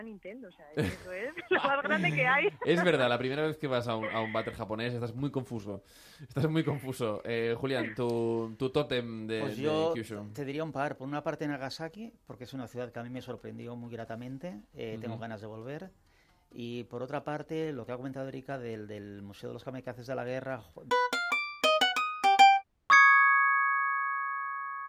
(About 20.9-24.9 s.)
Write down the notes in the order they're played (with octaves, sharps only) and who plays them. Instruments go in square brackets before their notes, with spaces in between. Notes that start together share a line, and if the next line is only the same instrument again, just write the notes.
[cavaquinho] B4
F5
D6
D#5
F#5
D#6
G4
G5
[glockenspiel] C#6 D#6 G#6 C#7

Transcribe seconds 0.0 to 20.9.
Nintendo, o sea, eso es lo más grande que hay. Es verdad, la primera vez que vas a un, a un váter japonés estás muy confuso. Estás muy confuso. Eh, Julián, tu, tu tótem de, Pues de yo Kyushu. te diría un par. Por una parte Nagasaki, porque es una ciudad que a mí me sorprendió muy gratamente. eh, Tengo ganas de volver. Y por otra parte, lo que ha comentado Erika del, del Museo de los Kamikazes de la Guerra